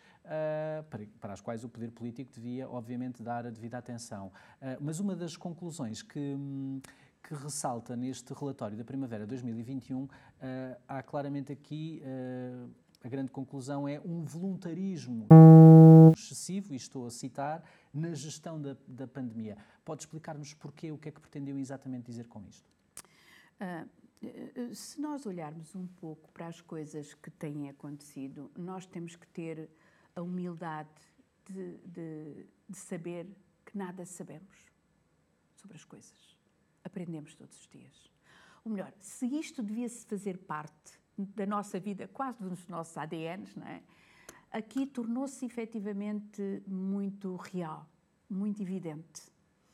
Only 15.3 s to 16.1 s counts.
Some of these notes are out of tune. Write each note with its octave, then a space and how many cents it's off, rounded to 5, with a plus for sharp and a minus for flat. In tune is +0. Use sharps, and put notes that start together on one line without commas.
E3 -45